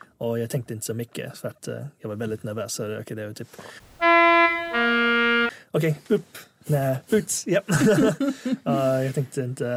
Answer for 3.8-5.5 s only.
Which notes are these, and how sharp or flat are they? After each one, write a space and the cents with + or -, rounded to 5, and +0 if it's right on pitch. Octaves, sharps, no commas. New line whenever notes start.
E4 +45
A#3 +15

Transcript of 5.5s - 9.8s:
okej, upp, nej, ut, ja. jag tänkte inte